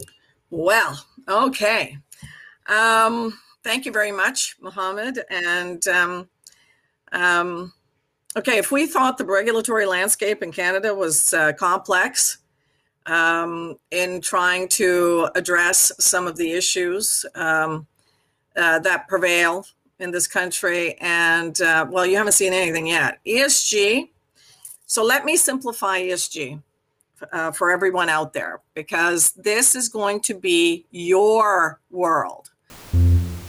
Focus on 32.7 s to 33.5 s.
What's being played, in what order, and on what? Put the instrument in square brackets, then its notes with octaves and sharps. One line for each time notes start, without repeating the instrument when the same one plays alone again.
[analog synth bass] F2